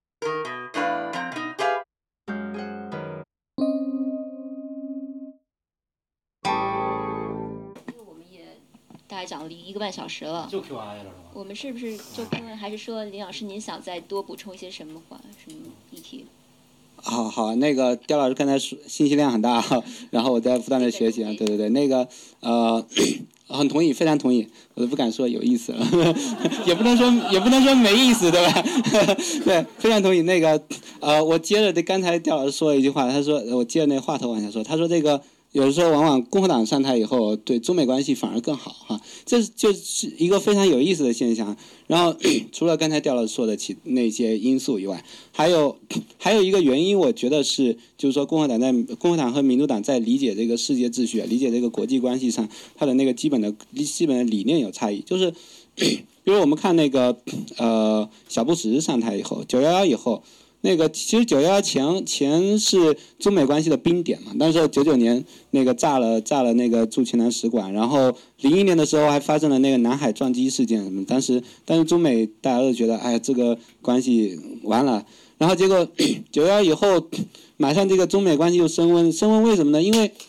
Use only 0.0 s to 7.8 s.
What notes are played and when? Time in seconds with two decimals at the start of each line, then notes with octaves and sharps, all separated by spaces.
0.22 D#3 A#4
0.45 B2
0.74 E2 A2 D4 B4 F5
1.13 F3 C4 A#5
1.32 B2 D#4
1.59 G4 G#4 B4 E5 F5
2.28 F#2 G#3 F#4 F5 G6
2.54 G#4 C5 F#5
2.92 F#2 D#3 B4
3.58 C4 C#4 D#5
6.45 A1 G3 G#4 G5 A5 C#6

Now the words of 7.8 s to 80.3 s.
为我们也大概讲了一个半小时了？就 Q&A 了是吧？我们是不是就 Q&A？还是说林老师您想再多补充一些什么话、什么议题？好好，那个刁老师刚才说信息量很大，然后我在不断的学习啊，对对对，那个呃，很同意，非常同意，我都不敢说有意思了，也不能说也不能说没意思，对吧？对，非常同意。那个呃，我接着对刚才刁老师说了一句话，他说我接着那话头往下说，他说这个。有的时候，往往共和党上台以后，对中美关系反而更好哈，这就是一个非常有意思的现象。然后，除了刚才刁老师说的其那些因素以外，还有还有一个原因，我觉得是，就是说共和党在共和党和民主党在理解这个世界秩序、理解这个国际关系上，它的那个基本的基本的理念有差异。就是，比如我们看那个呃小布什上台以后，九幺幺以后。那个其实九幺幺前前是中美关系的冰点嘛，那时候九九年那个炸了炸了那个驻前南使馆，然后零一年的时候还发生了那个南海撞击事件什么，当时但是中美大家都觉得哎这个关系完了，然后结果九幺幺以后马上这个中美关系又升温，升温为什么呢？因为